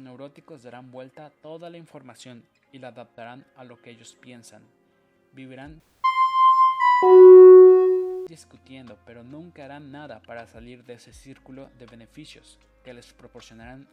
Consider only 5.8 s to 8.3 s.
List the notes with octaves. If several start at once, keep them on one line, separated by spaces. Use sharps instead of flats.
C6
B5
F#4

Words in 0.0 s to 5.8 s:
neuróticos darán vuelta a toda la información y la adaptarán a lo que ellos piensan. Vivirán